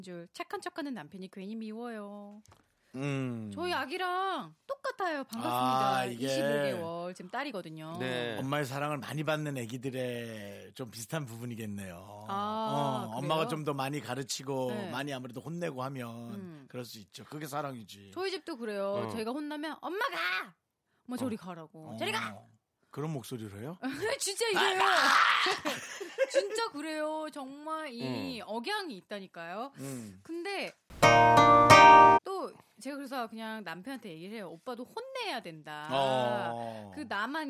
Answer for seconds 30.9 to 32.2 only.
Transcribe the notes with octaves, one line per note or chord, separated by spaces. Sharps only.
A#2 D#4
D4
A#2 D#4 G4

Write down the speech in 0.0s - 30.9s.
줄 착한 척하는 남편이 괜히 미워요. 음. 저희 아기랑 똑같아요. 반갑습니다. 아, 이게 25개월. 지금 딸이거든요. 네. 엄마의 사랑을 많이 받는 애기들의 좀 비슷한 부분이겠네요. 아, 어? 엄마가 좀더 많이 가르치고 네. 많이 아무래도 혼내고 하면 음. 그럴 수 있죠. 그게 사랑이지. 저희 집도 그래요. 어. 저희가 혼나면 엄마 가! 엄마 저리 가라고. 저리 가! 어, 그런 목소리로 해요? 진짜 이래요. 진짜 그래요. 정말 이 억양이 있다니까요. 음. 근데